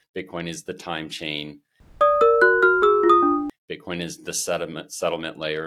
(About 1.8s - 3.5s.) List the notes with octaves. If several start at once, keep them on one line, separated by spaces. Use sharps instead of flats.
D5 D#6
A#4 E6
F#4 F#6
F#4 F6
G#4 E6
F4
D#6
D4